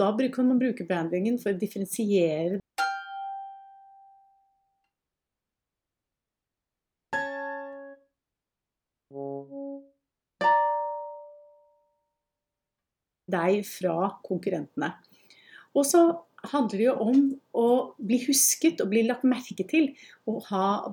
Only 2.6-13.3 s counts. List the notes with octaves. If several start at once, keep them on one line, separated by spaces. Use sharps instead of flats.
G5 F6
C#4 A5 G#6
C#3
C#4
D5 A#5